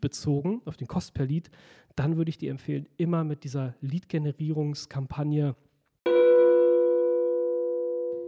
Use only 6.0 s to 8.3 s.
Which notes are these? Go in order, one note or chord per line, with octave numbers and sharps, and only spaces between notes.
F4 B4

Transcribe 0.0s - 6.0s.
bezogen, auf den Kost per Lead, dann würde ich dir empfehlen, immer mit dieser Lead-Generierungskampagne